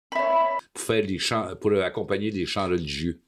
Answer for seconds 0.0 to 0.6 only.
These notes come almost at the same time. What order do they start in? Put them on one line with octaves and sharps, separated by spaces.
B5 E5 C#5